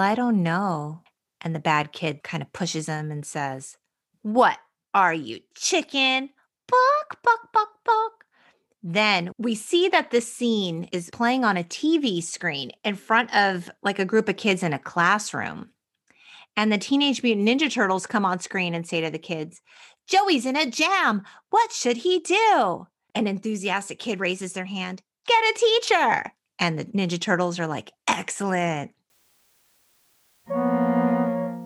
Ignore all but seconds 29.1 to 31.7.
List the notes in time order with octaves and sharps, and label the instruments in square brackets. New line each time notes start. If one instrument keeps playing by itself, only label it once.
[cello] F3 A#3 [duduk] B3 [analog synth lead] C#5